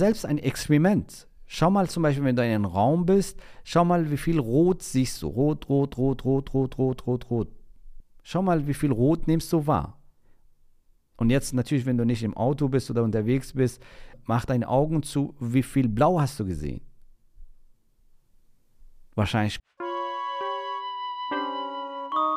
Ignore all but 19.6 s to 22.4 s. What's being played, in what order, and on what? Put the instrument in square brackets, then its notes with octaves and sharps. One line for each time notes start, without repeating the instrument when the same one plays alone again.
[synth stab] F4 [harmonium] C#5 [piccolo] B5
[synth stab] G4
[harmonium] C#4 [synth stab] D4 G4 C5
[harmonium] D#4 [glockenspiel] C#6 D#6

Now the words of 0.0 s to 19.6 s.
selbst ein Experiment. Schau mal zum Beispiel, wenn du in einem Raum bist, schau mal, wie viel Rot siehst du. Rot, rot, rot, rot, rot, rot, rot, rot. Schau mal, wie viel Rot nimmst du wahr. Und jetzt natürlich, wenn du nicht im Auto bist oder unterwegs bist, mach deine Augen zu, wie viel Blau hast du gesehen? Wahrscheinlich